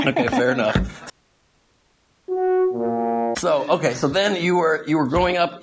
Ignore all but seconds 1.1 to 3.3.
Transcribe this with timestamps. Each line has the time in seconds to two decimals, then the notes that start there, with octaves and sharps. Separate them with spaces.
2.29 F#4
2.73 A#2